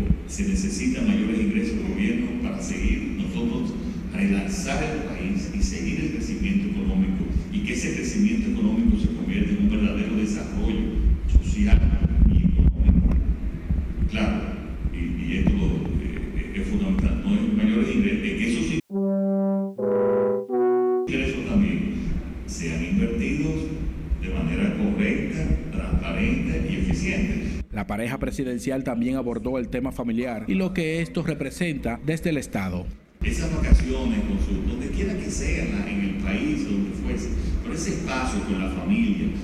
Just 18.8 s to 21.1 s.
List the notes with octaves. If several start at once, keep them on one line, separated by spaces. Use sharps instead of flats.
G3
A#2 G#3 G4 B4
B3 F#4